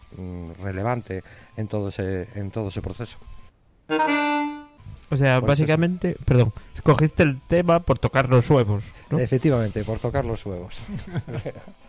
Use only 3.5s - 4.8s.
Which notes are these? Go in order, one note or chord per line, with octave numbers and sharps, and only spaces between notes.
D#3
D#4
D4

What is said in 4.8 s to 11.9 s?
O sea, Pues básicamente, perdón, escogiste el tema por tocar los huevos, ¿no? Efectivamente, por tocar los huevos.